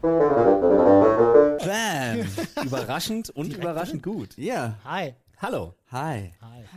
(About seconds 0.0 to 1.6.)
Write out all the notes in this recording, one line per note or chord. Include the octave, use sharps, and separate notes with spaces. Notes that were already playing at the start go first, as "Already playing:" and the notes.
E3
D3
C#3
A#2
G2
F2
G2
F2
G2
A2
A#2
D3